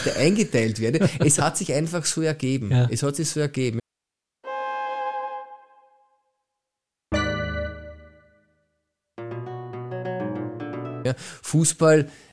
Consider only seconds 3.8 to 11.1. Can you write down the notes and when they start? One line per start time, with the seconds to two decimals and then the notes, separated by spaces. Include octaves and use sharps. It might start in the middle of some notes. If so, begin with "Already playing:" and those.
4.45 C5 G#5
7.12 D#2 G#2 D5 F#6 B6
9.18 A#2
9.31 B2
9.46 F#4
9.73 B2
9.91 F#3
10.05 F#3
10.20 G#2
10.35 A#2
10.60 D3
10.73 B2
10.85 E5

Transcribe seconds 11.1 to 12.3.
Ja. Fußball